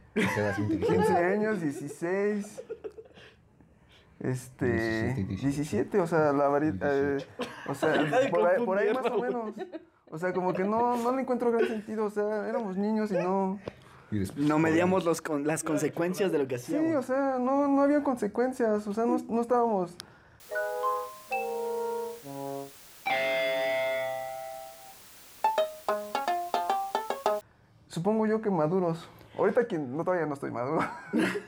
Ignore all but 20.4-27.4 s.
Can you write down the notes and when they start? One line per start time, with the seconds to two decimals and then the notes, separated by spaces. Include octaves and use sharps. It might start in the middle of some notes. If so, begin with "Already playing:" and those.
20.51 G#4 B4 D#5 F#6
20.83 C6
21.31 A3 A#4 C5 G5 E7
22.24 C#3
23.07 E5 G5
25.44 A5
25.58 D#5
25.88 G#3
26.15 C#4
26.28 F4
26.54 F3
26.70 G4
26.95 A4
27.10 C#5
27.26 G#3